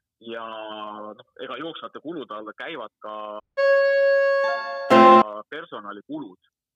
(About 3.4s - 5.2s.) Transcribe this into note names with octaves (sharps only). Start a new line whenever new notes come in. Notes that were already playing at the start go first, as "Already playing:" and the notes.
C#5
F5 A5
A3 C4 F4 C5 E5 A5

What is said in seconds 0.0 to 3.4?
ja noh, ega jooksvate kulude alla käivad ka